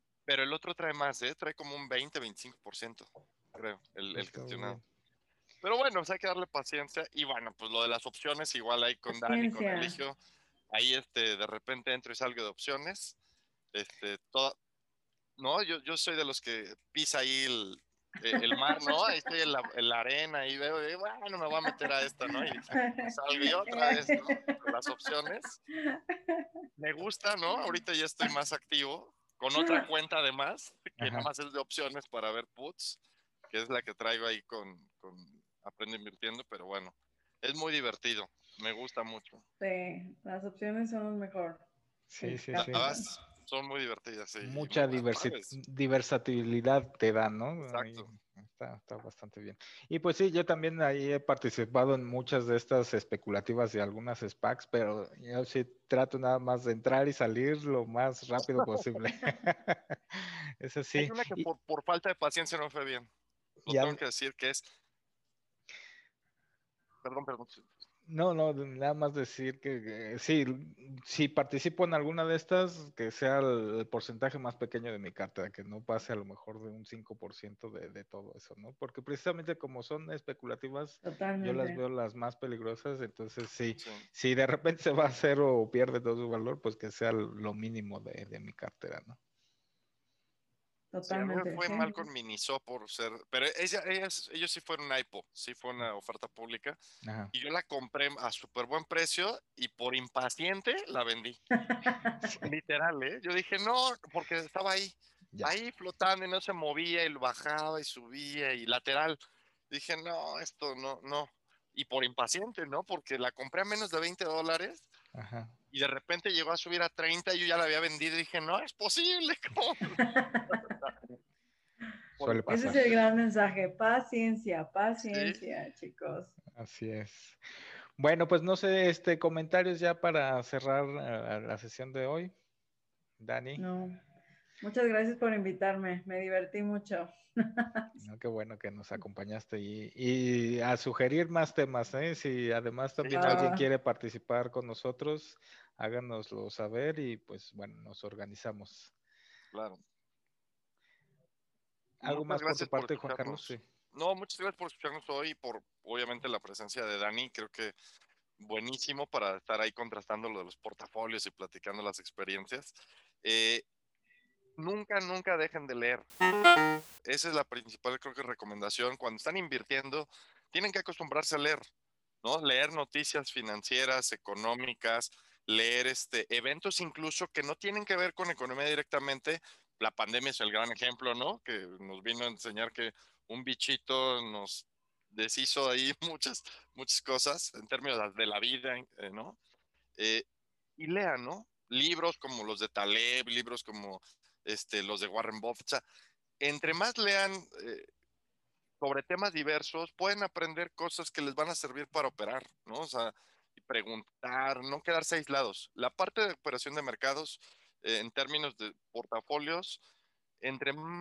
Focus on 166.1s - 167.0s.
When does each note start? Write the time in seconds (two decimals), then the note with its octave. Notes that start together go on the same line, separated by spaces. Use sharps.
166.20 F#3
166.32 G#3
166.44 F4
166.56 D#3